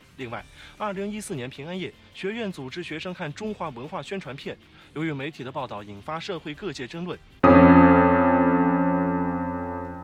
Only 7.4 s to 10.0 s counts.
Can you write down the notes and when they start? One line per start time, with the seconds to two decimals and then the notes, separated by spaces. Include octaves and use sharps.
7.43 F2 C#4 D#6